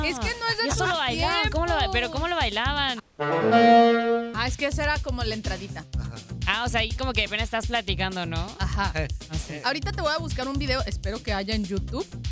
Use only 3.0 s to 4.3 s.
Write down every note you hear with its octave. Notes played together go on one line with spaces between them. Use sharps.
D3
E3
A2
A#3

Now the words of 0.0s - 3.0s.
Es que no es de Y eso lo bailaban. ¿Cómo lo, pero ¿cómo lo bailaban?